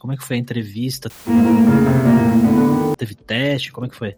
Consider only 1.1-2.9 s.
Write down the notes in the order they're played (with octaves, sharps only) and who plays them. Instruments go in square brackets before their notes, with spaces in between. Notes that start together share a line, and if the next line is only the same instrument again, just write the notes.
[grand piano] A2 [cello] A#3
[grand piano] G#2
A2
C#3
C3
[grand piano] A#2 [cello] A#3
[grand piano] A2
A2
[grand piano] D3 [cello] B3
[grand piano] D3
D#3